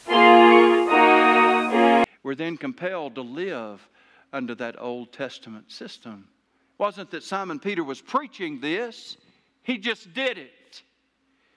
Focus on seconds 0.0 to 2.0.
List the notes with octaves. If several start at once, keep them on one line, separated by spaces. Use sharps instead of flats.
A#3 F4 G#4 C6
C#6
A#3 D#4 F#4 D#6
A#3 C#4 F4 G#4